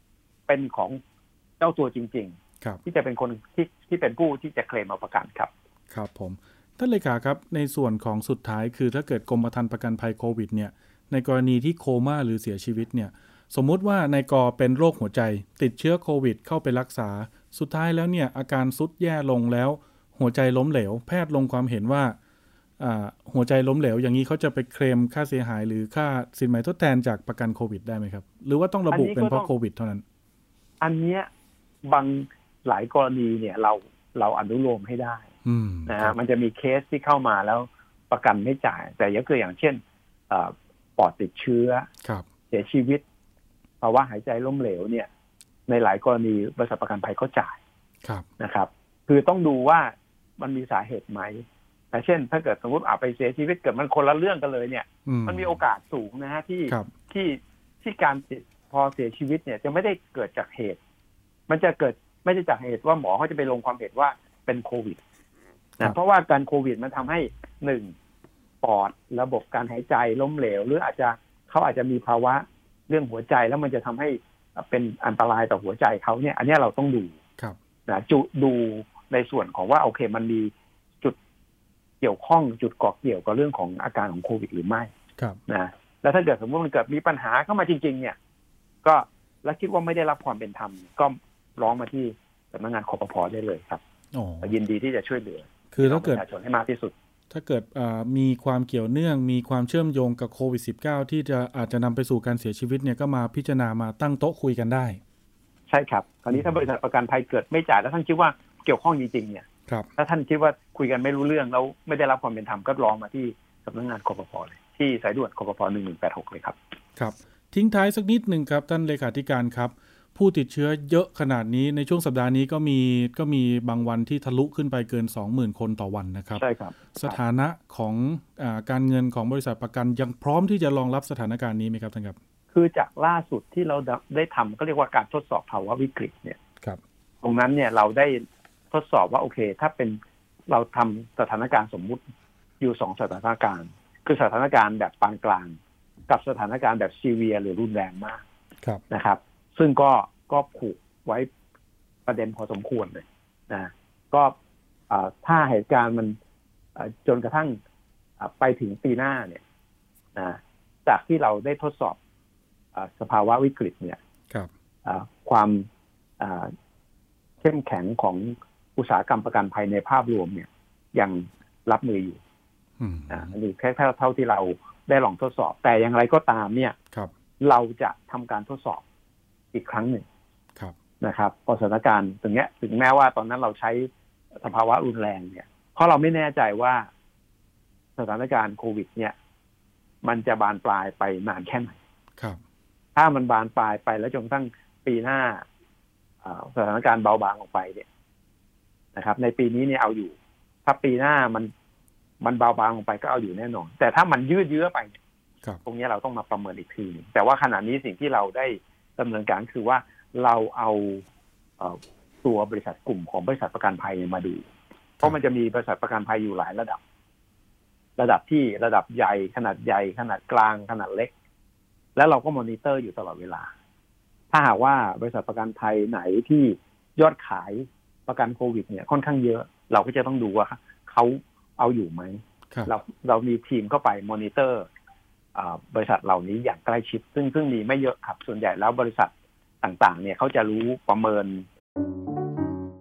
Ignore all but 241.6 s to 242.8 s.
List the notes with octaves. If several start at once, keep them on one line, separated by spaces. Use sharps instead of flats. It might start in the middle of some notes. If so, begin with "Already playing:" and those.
F#2 D4
D3 A3
F#4
F#2 D#4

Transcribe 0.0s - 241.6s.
เป็นของเจ้าตัวจริง ๆ ครับ ที่จะเป็นคนที่ที่เป็นผู้ที่จะเคลมเอาประกันครับครับผมท่านเลขาครับ ในส่วนของสุดท้ายคือถ้าเกิดกรมธรรม์ประกันภัยโควิดเนี่ยในกรณีที่โคม่าหรือเสียชีวิตเนี่ยสมมุติว่านายกเป็นโรคหัวใจติดเชื้อโควิด เข้าไปรักษาสุดท้ายแล้วเนี่ยอาการสุดแย่ลงแล้วหัวใจล้มเหลว แพทย์ลงความเห็นว่าหัวใจล้มเหลว อย่างนี้เขาจะไปเคลมค่าเสียหาย หรือค่าสินไหมทดแทนจากประกันโควิด ได้ไหมครับ หรือว่าต้องระบุเป็นเพราะโควิด เท่านั้นอันเนี้ยบางหลายกรณีเนี่ยเราเราอนุโลมให้ได้นะฮะมันจะมีเคสที่เข้ามาแล้วประกันไม่จ่าย แต่ยกตัวอย่างเช่นอปอดติดเชื้อเสียชีวิตภาวะหายใจล้มเหลวเนี่ยในหลายกรณีบริษัทประกันภัยก็จ่ายนะครับคือต้องดูว่ามันมีสาเหตุไหมแต่เช่น ถ้าเกิดสมมติอาไปเสียชีวิตเกิดมันคนละเรื่องกันเลยเนี่ยมันมีโอกาสสูงนะฮะที่ที่ที่การพอเสียชีวิตเนี่ยจะไม่ได้เกิดจากเหตุมันจะเกิดไม่ใช่จากเหตุว่าหมอเขาจะไปลงความเห็นว่าเป็นโควิดนะเพราะว่าการโควิดมันทำให้หนึ่งปอดระบบการหายใจล้มเหลว หรืออาจจะเขาอาจจะมีภาวะเรื่องหัวใจแล้วมันจะทำให้เป็นอันตรายต่อหัวใจเขาเนี่ย อันนี้เราต้องดูครับนะจุดูในส่วนของว่าโอเคมันมีจุดเกี่ยวข้องจุดเกาะเกี่ยวกับเรื่องของอาการของโควิดหรือไม่ครับนะแล้วถ้าเกิดสมมติมันเกิดมีปัญหาเข้ามาจริง ๆ เนี่ยก็แล้วคิดว่าไม่ได้รับความเป็นธรรมก็ร้องมาที่สำนักงานคอปพอได้เลยครับยินดีที่จะช่วยเหลือคือถ้าเกิดประชาชนให้มากที่สุดถ้าเกิด มีความเกี่ยวเนื่อง มีความเชื่อมโยงกับโควิด -19 ที่จะอาจจะนำไปสู่การเสียชีวิตเนี่ยก็มาพิจารณามาตั้งโต๊ะคุยกันได้ ใช่ครับคราวนี้ถ้าบริษัทประกันภัยเกิดไม่จ่ายแล้วท่านคิดว่าเกี่ยวข้องจริงๆเนี่ยครับถ้าท่านคิดว่าคุยกันไม่รู้เรื่องแล้วไม่ได้รับความเป็นธรรมก็ร้องมาที่สำนักงานคอปพอเลยที่สายด่วนคอปพอหนึ่งหนึ่งแปดหกเลยครับครับทิ้งท้ายสักนิดหนึ่งครับท่านเลขาธิการครับผู้ติดเชื้อเยอะขนาดนี้ในช่วงสัปดาห์นี้ก็มี ก็มีบางวันที่ทะลุขึ้นไปเกิน 20,000 คนต่อวันนะครับ ใช่ครับ สถานะของอการเงินของบริษัทประกันยังพร้อมที่จะรองรับสถานการณ์นี้ไหมครับท่านครับคือจากล่าสุดที่เราได้ทำก็เรียกว่าการทดสอบภาวะวิกฤตเนี่ยครับตรงนั้นเนี่ยเราได้ทดสอบว่าโอเค ถ้าเป็นเราทำสถานการณ์สมมุติอยู่สองสถานการณ์คือสถานการณ์แบบปานกลางกับสถานการณ์แบบซีเวียหรือรุนแรงมากนะครับซึ่งก็ก็ผูกไว้ประเด็นพอสมควรเลยนะก็ถ้าเหตุการณ์มันจนกระทั่งไปถึงปีหน้าเนี่ยนะจากที่เราได้ทดสอบอสภาวะวิกฤตเนี่ยครับความเข้มแข็งของอุตสาหกรรมประกันภัยในภาพรวมเนี่ยยังรับมืออยู่อันนี้แค่เท่าที่เราได้ลองทดสอบ แต่อย่างไรก็ตามเนี่ยครับเราจะทำการทดสอบอีกครั้งหนึ่งครับนะครับพอสถานการณ์ถึงเนี้ย ถึงแม้ว่าตอนนั้นเราใช้สภาวะรุนแรงเนี่ย เพราะเราไม่แน่ใจว่าสถานการณ์โควิด เนี่ยมันจะบานปลายไปนานแค่ไหนครับถ้ามันบานปลายไปแล้วจนตั้งปีหน้าสถานการณ์เบาบางออกไปเนี่ยนะครับ ในปีนี้เนี่ยเอาอยู่ถ้าปีหน้ามันมันเบาบางลงไปก็เอาอยู่แน่นอน แต่ถ้ามันยืดเยื้อไปตรงนี้เราต้องมาประเมินอีกทีนึงแต่ว่าขณะนี้สิ่งที่เราได้ดำเนินการคือว่าเราเอาตัวบริษัทกลุ่มของบริษัทประกันภัยมาดูเพราะมันจะมีบริษัทประกันภัยอยู่หลายระดับระดับที่ระดับใหญ่ขนาดใหญ่ขนาดกลางขนาดเล็กแล้วเราก็มอนิเตอร์อยู่ตลอดเวลาถ้าหากว่าบริษัทประกันภัยไหนที่ยอดขายประกันโควิด เนี่ยค่อนข้างเยอะเราก็จะต้องดูว่าเขาเอาอยู่ไหมเราเรามีทีมเข้าไปมอนิเตอร์บริษัทเหล่านี้อย่างใกล้ชิด ซึ่งซึ่งมีไม่เยอะครับ ส่วนใหญ่แล้วบริษัทต่างๆ เนี่ยเขาจะรู้ประเมิน